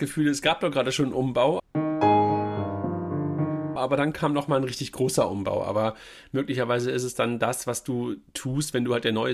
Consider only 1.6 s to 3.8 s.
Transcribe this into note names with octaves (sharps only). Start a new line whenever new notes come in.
D#3
G#2 G#4 G#5
D#3
G2
F3
D3
D#3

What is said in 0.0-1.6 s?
Gefühl, es gab doch gerade schon einen Umbau,